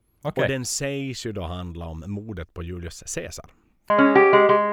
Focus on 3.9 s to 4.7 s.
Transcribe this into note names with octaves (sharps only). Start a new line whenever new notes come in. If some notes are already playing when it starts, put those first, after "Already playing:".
Already playing: G#3
C#4
G4
G#3
G#3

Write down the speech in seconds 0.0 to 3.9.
Okej. Och den sägs ju då handla om mordet på Julius Caesar.